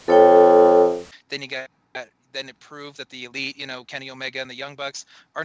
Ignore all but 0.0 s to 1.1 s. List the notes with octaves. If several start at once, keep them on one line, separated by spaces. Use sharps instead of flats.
F2 A4 C#5 G5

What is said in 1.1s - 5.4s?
Then you got then it proved that the elite, you know, Kenny Omega and the Young Bucks are